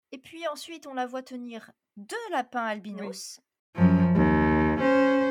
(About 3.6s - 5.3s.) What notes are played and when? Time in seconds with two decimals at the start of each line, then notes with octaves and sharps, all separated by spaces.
3.75 F#2 F3
4.15 D#2
4.80 C#4 C5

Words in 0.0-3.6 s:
Et puis ensuite, on la voit tenir deux lapins albinos.